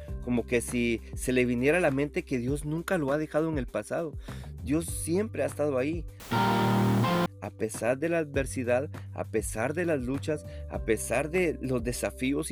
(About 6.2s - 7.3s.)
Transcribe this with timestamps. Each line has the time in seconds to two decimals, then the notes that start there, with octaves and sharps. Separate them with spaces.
6.32 A#2 G3 A#4
7.03 A2 F3 C5